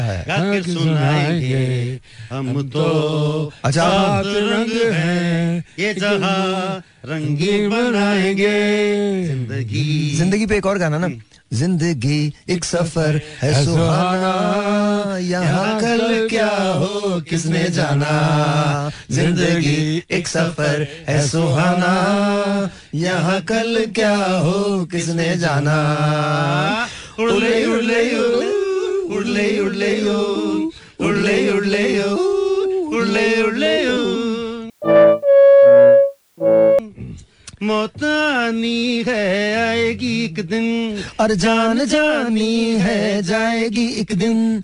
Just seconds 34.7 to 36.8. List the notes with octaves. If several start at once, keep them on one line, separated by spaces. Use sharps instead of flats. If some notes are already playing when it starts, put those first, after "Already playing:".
A2 E3 D5
C#5
B2
A2 E3 C#5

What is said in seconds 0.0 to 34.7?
हाय। गा सुनाएँगे। हम तो अच्छा रंग हैं। ये जहाँ रंगी बनाएँगे। ज़िंदगी। ज़िंदगी पे एक और गाना ना। ज़िंदगी एक सफ़र है सुहाना। यहाँ कल क्या हो किसने जाना? ज़िंदगी एक सफ़र है सुहाना। यहाँ कल क्या हो किसने जाना? उड़ले उड़ले उड़ले उड़ले उड़ले उड़ले उड़ले उड़ले